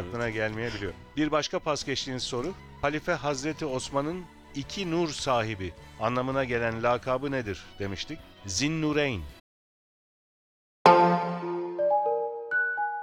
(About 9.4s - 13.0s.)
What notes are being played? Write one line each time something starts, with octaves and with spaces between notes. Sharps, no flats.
F3 A4
F4
D5
G#5
A#4
F#6
G#5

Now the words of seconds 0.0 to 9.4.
aklına gelmeyebiliyor. Bir başka pas geçtiğiniz soru. Halife Hazreti Osman'ın iki nur sahibi anlamına gelen lakabı nedir demiştik. Zinnureyn